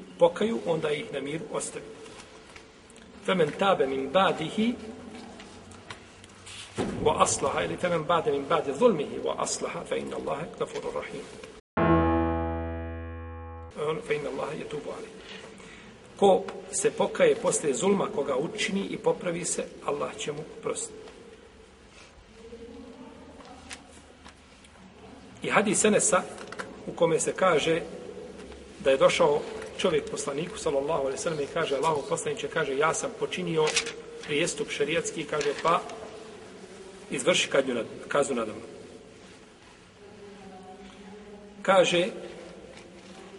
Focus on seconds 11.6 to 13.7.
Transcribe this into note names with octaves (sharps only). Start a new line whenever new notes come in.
E2 E3